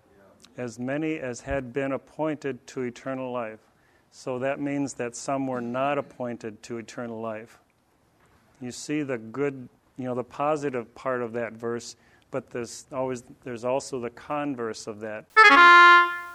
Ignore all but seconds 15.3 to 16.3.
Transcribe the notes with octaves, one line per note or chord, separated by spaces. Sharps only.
A4
G#4
C#4
F4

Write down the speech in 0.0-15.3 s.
As many as had been appointed to eternal life. So that means that some were not appointed to eternal life. You see the good, you know, the positive part of that verse but there's always there's also the converse of that